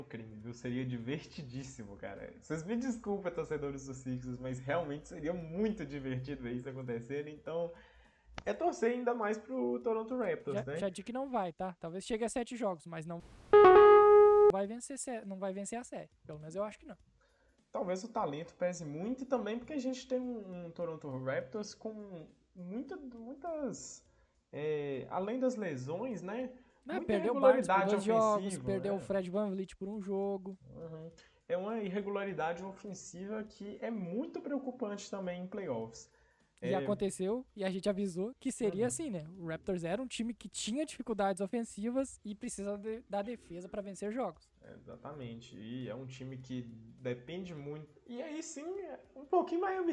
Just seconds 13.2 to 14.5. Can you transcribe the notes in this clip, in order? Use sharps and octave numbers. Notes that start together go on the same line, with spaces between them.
G#4
F#4
G#4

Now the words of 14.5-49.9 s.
vai vencer, não vai vencer a série. Pelo menos eu acho que não. Talvez o talento pese muito também porque a gente tem um, um Toronto Raptors com muita, muitas. É, além das lesões, né? Não, muita perdeu irregularidade dois jogos, perdeu o né? Fred Van Vliet por um jogo. Uhum. É uma irregularidade ofensiva que é muito preocupante também em playoffs. E é... aconteceu, e a gente avisou que seria uhum. assim, né? O Raptors era um time que tinha dificuldades ofensivas e precisa de, da defesa para vencer jogos. exatamente. E é um time que depende muito. E aí sim, é um pouquinho Miami